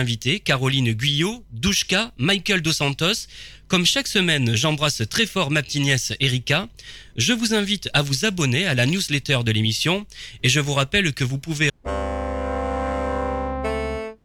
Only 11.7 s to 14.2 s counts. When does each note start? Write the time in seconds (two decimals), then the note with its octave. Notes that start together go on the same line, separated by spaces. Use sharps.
11.86 C#2 G2 C4
13.64 A3